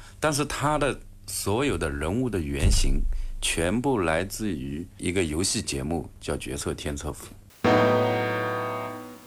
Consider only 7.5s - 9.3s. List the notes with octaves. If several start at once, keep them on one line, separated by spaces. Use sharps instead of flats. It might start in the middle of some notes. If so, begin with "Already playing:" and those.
A2 F#3 B3 D#4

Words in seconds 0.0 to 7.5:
但是它的所有的人物的原型全部来自于一个游戏节目，叫《决策天策府》，